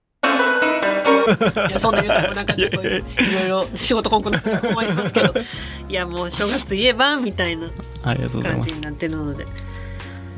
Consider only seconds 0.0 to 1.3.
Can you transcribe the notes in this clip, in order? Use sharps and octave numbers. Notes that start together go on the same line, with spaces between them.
A3 C4 C#4 F4
B4
D#4 E4
G3
G3 C#4 A#4 C#6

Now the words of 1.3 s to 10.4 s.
よ、い、やそんな言うともなんかちょっといろいろ仕事こんくな困りますけど。いやもう正月言えばみたいな感じになってるので。はい